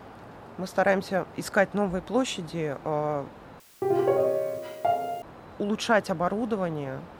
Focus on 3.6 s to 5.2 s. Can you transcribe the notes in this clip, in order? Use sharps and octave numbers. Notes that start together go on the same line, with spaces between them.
G4
F4
G4
C#5
D#5
F5